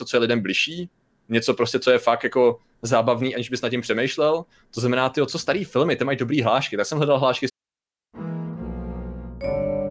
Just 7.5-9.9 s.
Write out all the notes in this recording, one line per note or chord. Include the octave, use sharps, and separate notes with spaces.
E3 G#3 A#3
B1 F3 A#3
G#1 D3 G3 C#5 D5